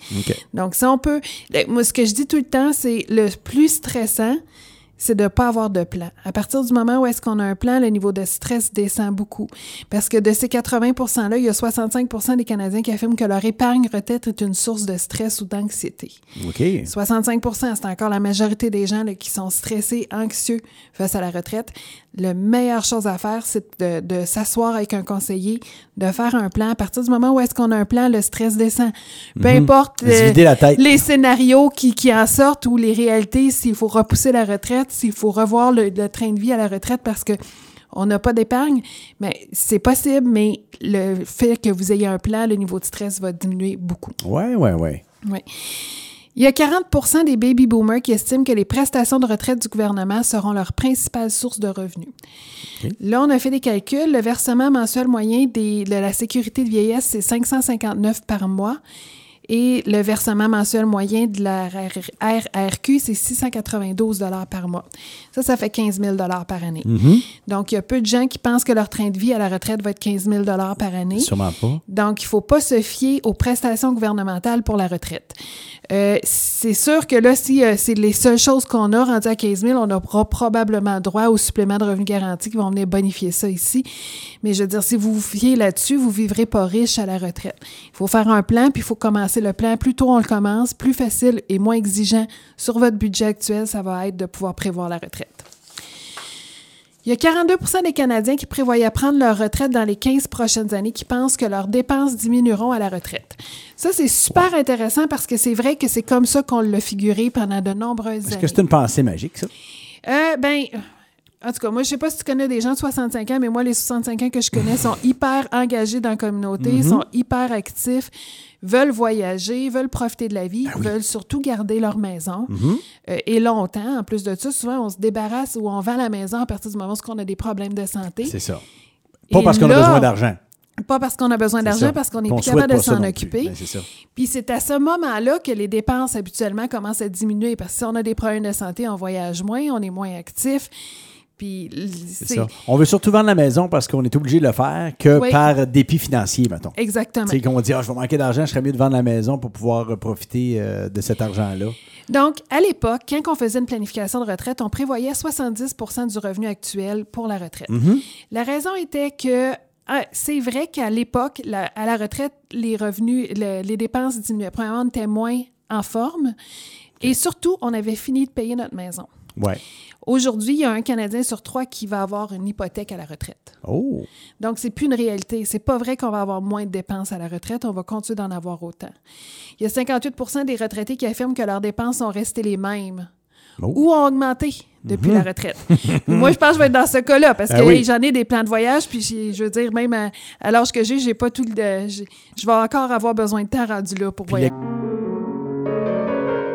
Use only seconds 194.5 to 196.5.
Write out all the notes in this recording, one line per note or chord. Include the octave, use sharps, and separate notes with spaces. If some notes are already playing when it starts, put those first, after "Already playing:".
Already playing: C3
A#3
A3
F#3
C#3
C#3
A3 C#5 D#5
F#3 C5 D5
C#3 B4 C#5
C#3 A#4 C5